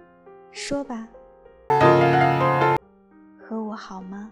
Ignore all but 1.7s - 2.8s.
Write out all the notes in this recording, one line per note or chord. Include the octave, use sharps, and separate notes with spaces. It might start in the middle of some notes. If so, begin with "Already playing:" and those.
Already playing: C#3 F#4 A4
C#3 F3 A#3 F4 D#5
F5
F#5
F5
C5
F4 A4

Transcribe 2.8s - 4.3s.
和我好吗？